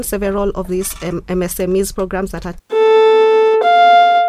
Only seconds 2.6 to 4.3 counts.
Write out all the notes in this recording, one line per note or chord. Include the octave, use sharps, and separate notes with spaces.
A4
F5